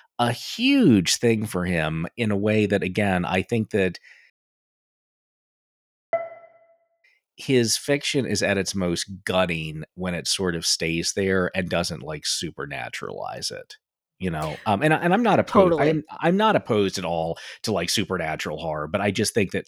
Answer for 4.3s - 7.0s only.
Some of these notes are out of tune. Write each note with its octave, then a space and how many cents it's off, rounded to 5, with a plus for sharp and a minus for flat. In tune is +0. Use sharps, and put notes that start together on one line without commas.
E5 +25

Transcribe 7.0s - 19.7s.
his fiction is at its most gutting when it sort of stays there and doesn't like supernaturalize it you know um and, and i'm not opposed Totally. I'm, I'm not opposed at all to like supernatural horror but i just think that